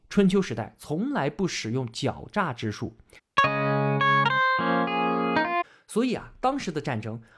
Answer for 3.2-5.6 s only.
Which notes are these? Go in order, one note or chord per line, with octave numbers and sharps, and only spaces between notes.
C#5
C#3 G#3 C#4 D#5
C#5
A#4
C5
F3 A#3 C#4
G#4
D#4
F4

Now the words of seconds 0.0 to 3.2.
春秋时代从来不使用狡诈之术，